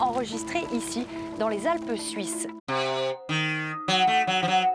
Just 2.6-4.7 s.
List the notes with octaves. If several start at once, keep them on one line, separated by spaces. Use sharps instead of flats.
C3
D#3
F#3
A3
F#3
F3
F#3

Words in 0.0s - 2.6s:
enregistrée ici, dans les Alpes suisses.